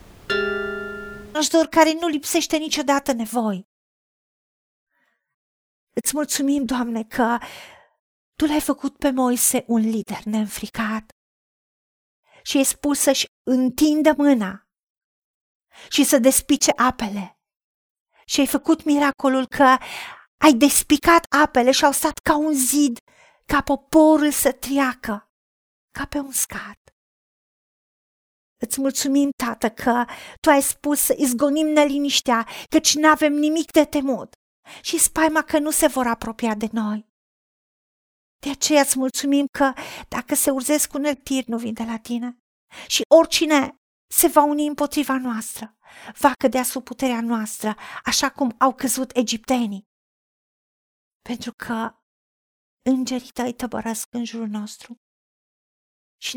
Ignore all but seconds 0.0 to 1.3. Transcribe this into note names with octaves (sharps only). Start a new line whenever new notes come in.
G#3 G4 E5 F6 A6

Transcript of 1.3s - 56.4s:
ajutor care nu lipsește niciodată nevoi. Îți mulțumim, Doamne, că Tu l-ai făcut pe Moise un lider neînfricat și ai spus să-și întindă mâna și să despice apele. Și ai făcut miracolul că ai despicat apele și au stat ca un zid, ca poporul să triacă, ca pe un scat. Îți mulțumim, Tată, că Tu ai spus să izgonim neliniștea, căci nu avem nimic de temut și spaima că nu se vor apropia de noi. De aceea îți mulțumim că dacă se urzesc uneltiri nu vin de la tine și oricine se va uni împotriva noastră, va cădea sub puterea noastră, așa cum au căzut egiptenii. Pentru că îngerii tăi tăbărăsc în jurul nostru și